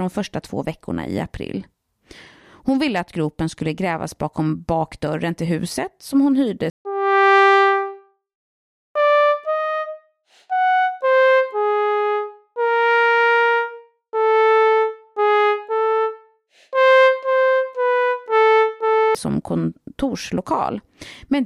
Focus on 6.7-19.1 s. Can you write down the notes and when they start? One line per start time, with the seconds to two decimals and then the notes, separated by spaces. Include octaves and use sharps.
6.88 G4
8.96 D5
9.47 D#5
10.52 F#5
11.04 C5
11.55 G#4
12.59 A#4
14.15 A4
15.18 G#4
15.70 A4
16.75 C5
17.25 C5
17.77 B4
18.31 A4
18.82 A4